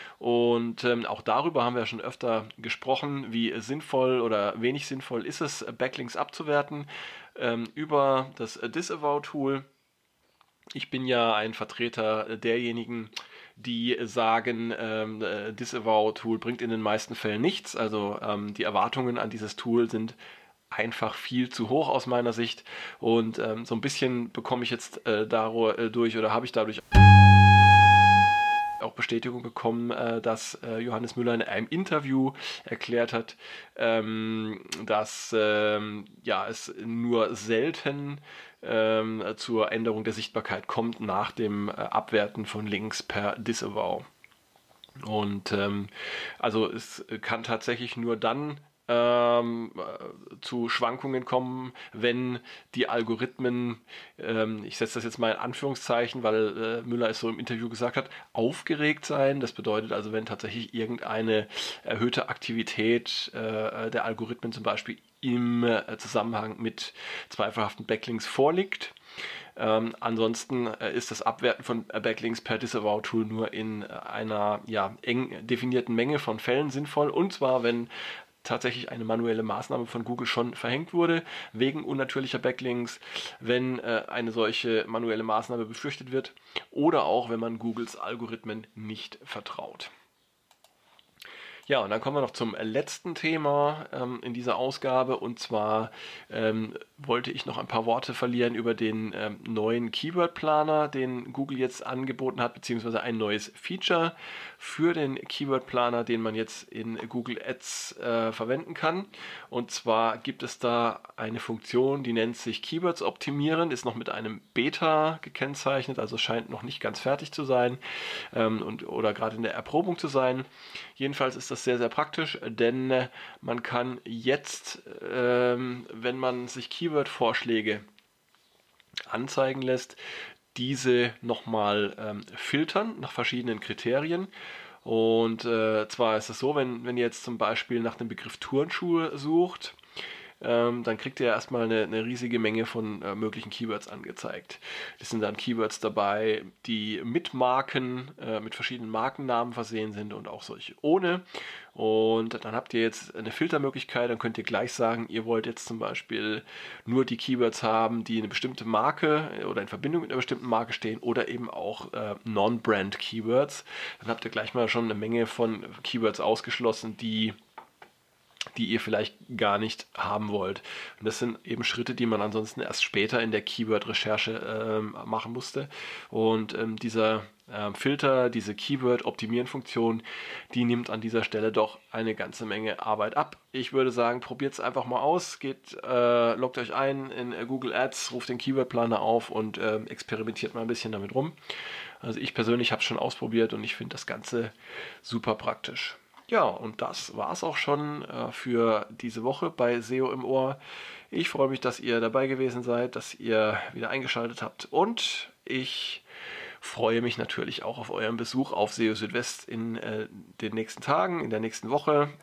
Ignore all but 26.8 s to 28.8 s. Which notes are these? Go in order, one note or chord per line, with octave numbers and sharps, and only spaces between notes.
G2 G3 G#5